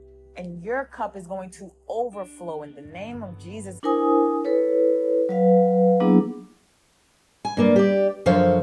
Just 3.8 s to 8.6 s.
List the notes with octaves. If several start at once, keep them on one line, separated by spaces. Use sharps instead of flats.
D4 E4 A#4 C5 G#5 D#6
E4 A4 B4 C#5
F#3 B4 F5
F#3 A#3 B3 D4 E4 G#4
G#5
G2 A#3 D5
G4 D5
F#2 D3 F3 C5 C#5 F5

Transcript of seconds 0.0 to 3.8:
And your cup is going to overflow in the name of Jesus.